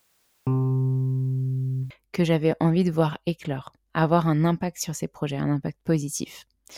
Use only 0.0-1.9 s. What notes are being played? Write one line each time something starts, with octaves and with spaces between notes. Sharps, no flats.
C3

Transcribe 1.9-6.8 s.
que j'avais envie de voir éclore, avoir un impact sur ces projets, un impact positif.